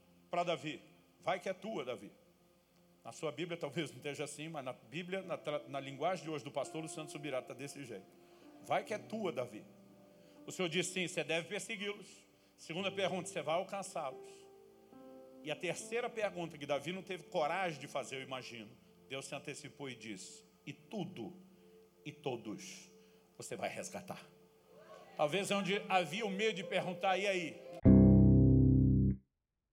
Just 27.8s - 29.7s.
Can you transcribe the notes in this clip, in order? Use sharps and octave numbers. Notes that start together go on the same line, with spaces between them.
C2 G2 C3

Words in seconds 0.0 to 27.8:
para Davi, vai que é tua, Davi. Na sua Bíblia talvez não esteja assim, mas na Bíblia, na, na linguagem de hoje do pastor Luciano Subirá, está desse jeito. Vai que é tua, Davi. O Senhor disse sim, você deve persegui-los. Segunda pergunta, você vai alcançá-los. E a terceira pergunta que Davi não teve coragem de fazer, eu imagino. Deus se antecipou e disse: E tudo e todos você vai resgatar. Talvez é onde havia o medo de perguntar: e aí?